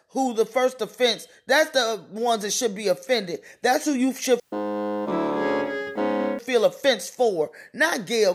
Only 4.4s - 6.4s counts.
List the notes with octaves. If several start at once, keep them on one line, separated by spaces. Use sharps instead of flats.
G#2
D2 F#3 E4
C#4 G#4
G#4
G#2 B3 C#4